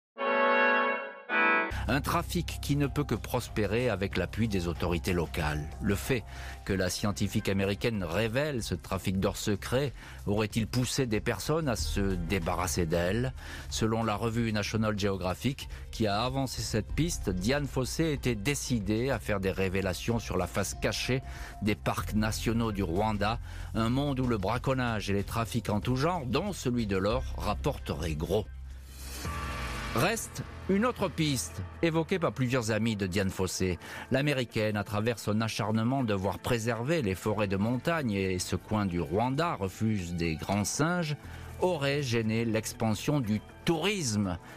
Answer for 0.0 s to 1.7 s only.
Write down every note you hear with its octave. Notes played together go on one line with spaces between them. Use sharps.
G3 A3 B3 C#4 C#5
F#3 G3 A3 B3 D4 E4